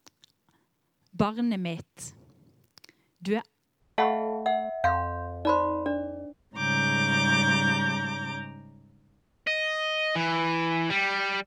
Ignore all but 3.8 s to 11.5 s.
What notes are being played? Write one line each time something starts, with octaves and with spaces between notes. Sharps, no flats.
A3 A4 D#5 F5 F#5 A5 B5
E5 F#5
F2 F5 C6 G6
D#4 C5 D5 B5 C6
D4 D5
G#2 C#3 G3 A#5 D6 G6
D#5
E3
G3